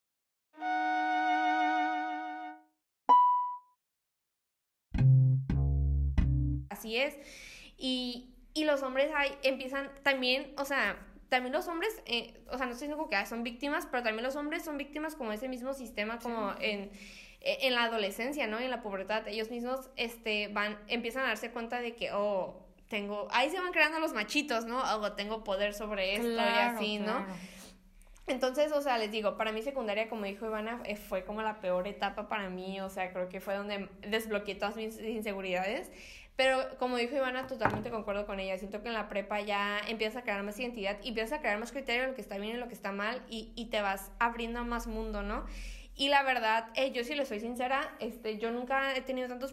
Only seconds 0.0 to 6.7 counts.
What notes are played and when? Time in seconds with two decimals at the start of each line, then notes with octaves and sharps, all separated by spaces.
0.59 D#4 F#5
3.09 B5
4.94 C3 D#3
5.50 C#2
6.18 C2 D4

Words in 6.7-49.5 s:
así es. Y, y los hombres ahí empiezan también, o sea, también los hombres, eh, o sea, no estoy diciendo que ah, son víctimas, pero también los hombres son víctimas como ese mismo sistema, como en en la adolescencia, ¿no? Y en la pubertad, ellos mismos este, van, empiezan a darse cuenta de que, oh, tengo, ahí se van creando los machitos, ¿no? O tengo poder sobre esto y así, ¿no? Entonces, o sea, les digo, para mí secundaria, como dijo Ivana, eh, fue como la peor etapa para mí, o sea, creo que fue donde desbloqueé todas mis inseguridades, pero como dijo Ivana, totalmente concuerdo con ella, siento que en la prepa ya empiezas a crear más identidad y empiezas a crear más criterio de lo que está bien y lo que está mal y, y te vas abriendo más mundo, ¿no? Y la verdad, eh, yo sí le soy sincera, este, yo nunca he tenido tantos